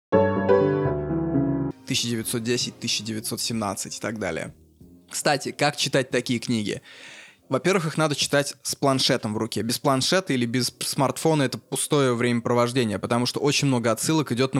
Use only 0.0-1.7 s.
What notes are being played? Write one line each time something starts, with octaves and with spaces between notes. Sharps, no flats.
G2 A4 C#5
G2
G4 B4
D3
D2
E3
C#3